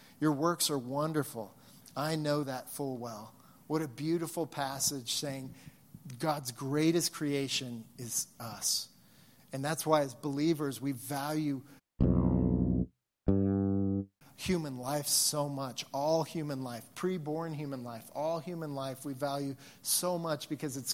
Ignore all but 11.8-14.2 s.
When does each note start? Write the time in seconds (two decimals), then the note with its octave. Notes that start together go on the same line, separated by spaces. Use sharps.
12.01 B1 F2
13.28 G2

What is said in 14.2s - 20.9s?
human life so much. All human life, preborn human life, all human life we value so much because it's